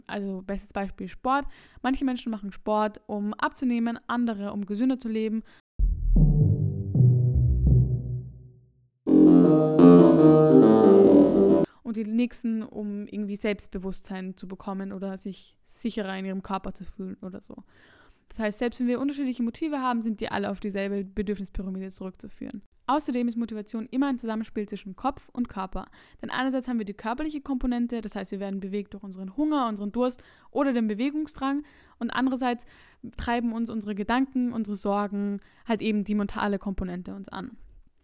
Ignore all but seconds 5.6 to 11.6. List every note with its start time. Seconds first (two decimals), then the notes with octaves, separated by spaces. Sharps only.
5.79 D#1
6.16 D3
6.41 G2
6.95 B2
7.34 B1
7.67 B2
9.06 F1
9.26 F2
9.44 D#3
9.78 F2
9.98 E2
10.18 D#3
10.49 C3
10.61 A2
10.83 G2
11.04 E1
11.34 G2
11.49 E2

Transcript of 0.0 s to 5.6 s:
Also bestes Beispiel Sport. Manche Menschen machen Sport, um abzunehmen, andere, um gesünder zu leben